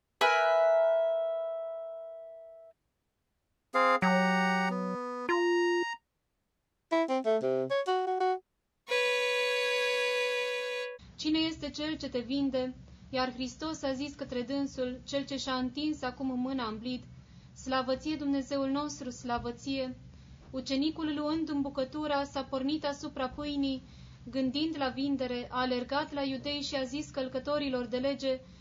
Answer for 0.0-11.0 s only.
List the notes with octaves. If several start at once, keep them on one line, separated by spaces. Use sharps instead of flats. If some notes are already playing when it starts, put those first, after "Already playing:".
A#4 B4 E5 G#5
C4 G#4 F5
F#3 G4 F#5 A#5
B3
F4 A#5
E4
C4
A3
C3
C#5
F#4
F#4
F#4
B4 C#5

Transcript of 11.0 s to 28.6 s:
Cine este cel ce te vinde? Iar Hristos a zis către dânsul, cel ce și-a întins acum în mâna îmblit, Slavăție Dumnezeul nostru, slavăție! Ucenicul, luând în bucătura, s-a pornit asupra pâinii, gândind la vindere, a alergat la iudei și a zis călcătorilor de lege,